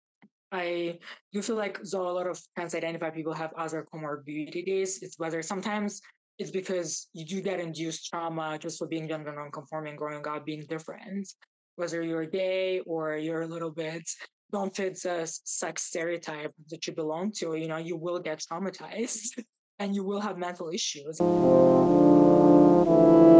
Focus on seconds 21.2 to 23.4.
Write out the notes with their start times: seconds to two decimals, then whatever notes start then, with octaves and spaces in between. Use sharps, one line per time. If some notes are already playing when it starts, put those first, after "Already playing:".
Already playing: G#2 F3
21.38 C3 C4
21.87 D3 D4
22.85 D2 D3 E3 F3 E4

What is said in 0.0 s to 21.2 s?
I do feel like though a lot of trans identified people have other comorbidities, it's whether sometimes it's because you do get induced trauma just for being gender nonconforming, growing up, being different. Whether you're gay or you're a little bit don't fit the sex stereotype that you belong to, you know, you will get traumatized and you will have mental issues.